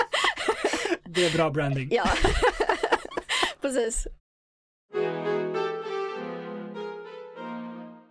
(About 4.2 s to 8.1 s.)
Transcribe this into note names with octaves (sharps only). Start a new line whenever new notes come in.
E3 G#3 B3 D#4 F#4 G#4
F#4 G#4
G4 A4
G4 A4
F3 G#3 B3
G#4 A#4
A4 B4
F3 A#3 D#4 A#4 C5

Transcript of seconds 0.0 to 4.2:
Det är bra branding. ja, precis.